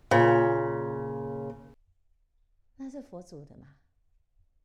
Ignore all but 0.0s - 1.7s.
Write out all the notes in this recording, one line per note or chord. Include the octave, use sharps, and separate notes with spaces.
A#2 C#3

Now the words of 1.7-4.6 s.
那是佛祖的嘛，